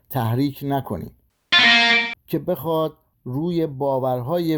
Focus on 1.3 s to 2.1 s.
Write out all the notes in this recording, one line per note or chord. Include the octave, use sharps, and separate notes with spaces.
F4
B3
A#3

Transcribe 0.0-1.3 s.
تحریک نکنیم